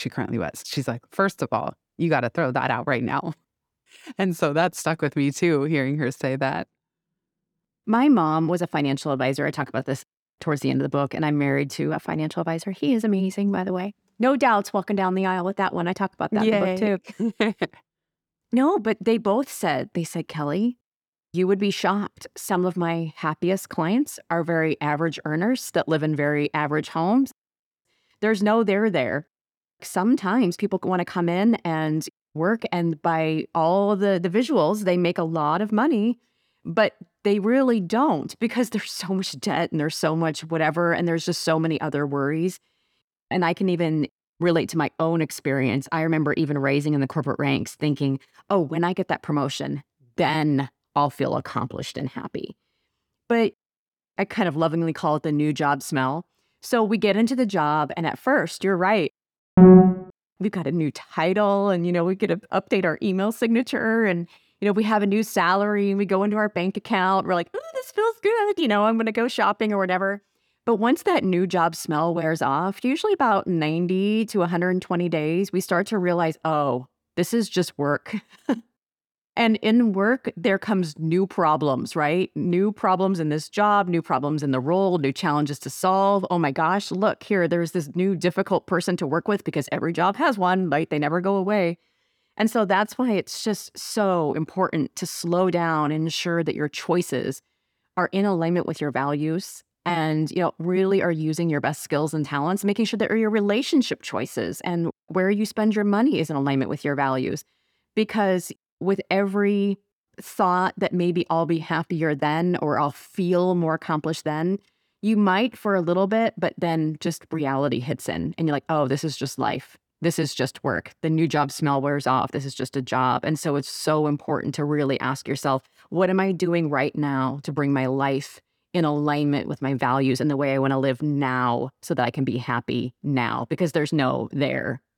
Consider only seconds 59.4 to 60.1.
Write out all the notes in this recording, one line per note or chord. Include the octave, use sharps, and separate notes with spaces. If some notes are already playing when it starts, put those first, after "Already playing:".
F#3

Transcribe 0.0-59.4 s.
she currently was. She's like, first of all, you got to throw that out right now. And so that stuck with me too, hearing her say that. My mom was a financial advisor. I talk about this towards the end of the book, and I'm married to a financial advisor. He is amazing, by the way. No doubts walking down the aisle with that one. I talk about that Yay. in the book too. no, but they both said, they said, Kelli, you would be shocked. Some of my happiest clients are very average earners that live in very average homes. There's no there there. Sometimes people want to come in and work, and by all the, the visuals, they make a lot of money. but they really don't because there's so much debt and there's so much whatever, and there's just so many other worries. And I can even relate to my own experience. I remember even raising in the corporate ranks thinking, oh, when I get that promotion, then I'll feel accomplished and happy. But I kind of lovingly call it the new job smell. So we get into the job, and at first, you're right.